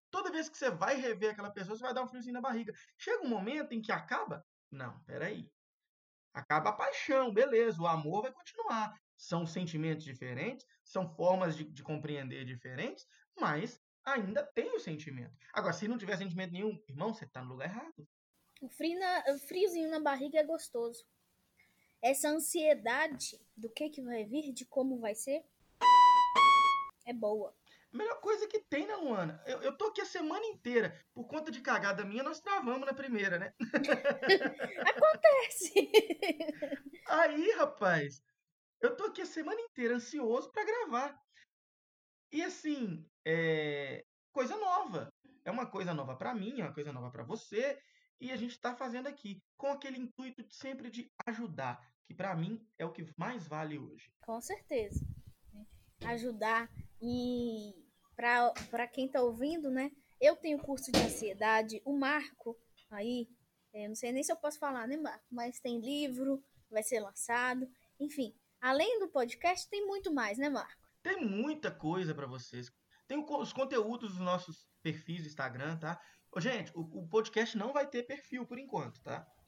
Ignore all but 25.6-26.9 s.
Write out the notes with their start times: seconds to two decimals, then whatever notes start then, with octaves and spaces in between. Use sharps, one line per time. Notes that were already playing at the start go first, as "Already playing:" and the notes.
25.81 B5
26.35 C#6